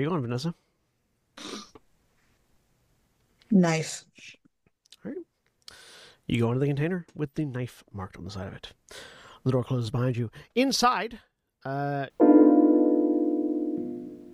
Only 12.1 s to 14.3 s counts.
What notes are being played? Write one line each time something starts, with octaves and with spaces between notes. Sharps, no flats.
B3 D4 D#4 F4 A4 B4